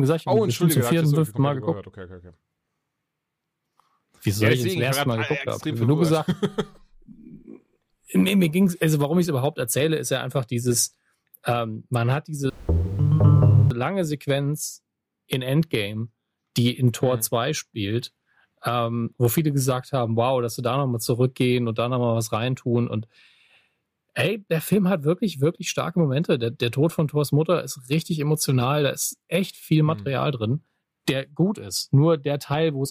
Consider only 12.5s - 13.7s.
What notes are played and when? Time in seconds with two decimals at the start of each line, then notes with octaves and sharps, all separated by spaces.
12.69 E2
12.76 F2
12.84 F#2
12.91 G2
12.99 G#2 D3
13.12 D#3
13.20 G#2 D3
13.42 G#2 C#3